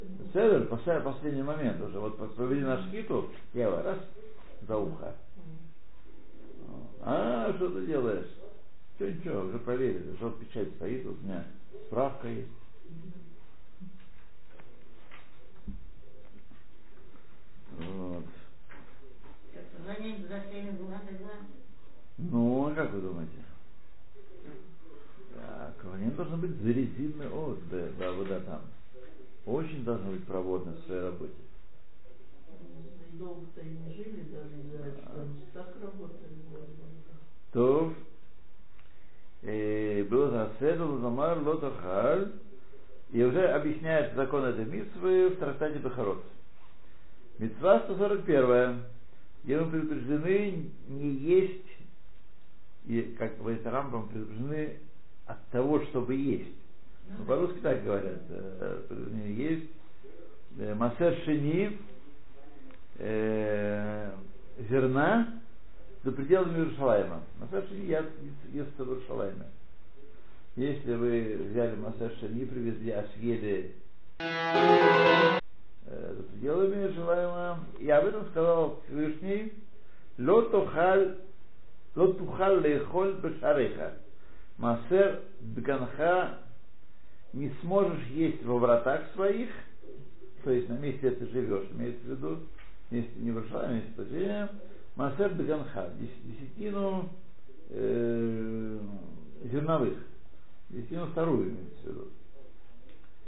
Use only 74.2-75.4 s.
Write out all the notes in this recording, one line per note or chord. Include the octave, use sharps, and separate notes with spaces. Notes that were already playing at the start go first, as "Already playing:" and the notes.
Already playing: E3
F3 G#4
G#4
E3 B4
C5
F3 B4
F#3